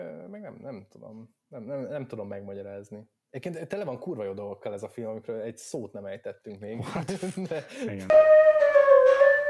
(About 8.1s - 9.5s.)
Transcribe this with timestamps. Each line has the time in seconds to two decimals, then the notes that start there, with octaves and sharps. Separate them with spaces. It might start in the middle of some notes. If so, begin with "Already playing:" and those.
Already playing: D#5
8.59 D5
8.74 C#5
8.90 C5
9.04 C#5
9.20 D5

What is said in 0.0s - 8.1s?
meg nem, nem tudom, nem, nem, nem tudom megmagyarázni. Egyébként tele van kurva jó dolgokkal ez a film, amikről egy szót nem ejtettünk még. de, Igen.